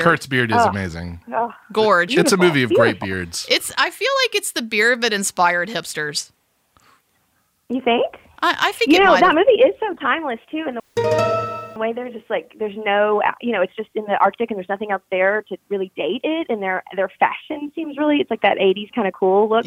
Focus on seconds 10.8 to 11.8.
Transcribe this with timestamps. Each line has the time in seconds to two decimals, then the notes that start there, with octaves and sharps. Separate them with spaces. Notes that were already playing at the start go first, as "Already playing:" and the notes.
10.97 A#4
11.04 D#5
11.11 D#4
11.18 E5